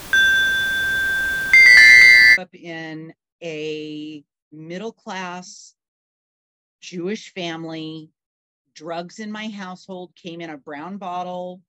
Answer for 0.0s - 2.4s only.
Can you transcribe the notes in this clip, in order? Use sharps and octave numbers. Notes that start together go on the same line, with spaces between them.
G6
C7
B6
A6
B6
C7